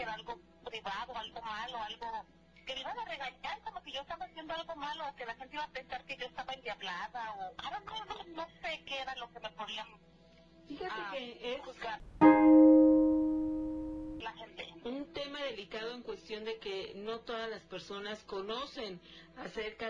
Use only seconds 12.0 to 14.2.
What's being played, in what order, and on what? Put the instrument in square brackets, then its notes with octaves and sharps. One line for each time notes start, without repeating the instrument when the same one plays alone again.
[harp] D#4 G#4 C5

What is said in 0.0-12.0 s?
era algo privado algo malo algo que me iban a regañar como que yo estaba haciendo algo malo o que la gente iba a pensar que yo estaba endiablada o ahora no, no, no sé qué era lo que me podían Fíjate ah, que es juzgar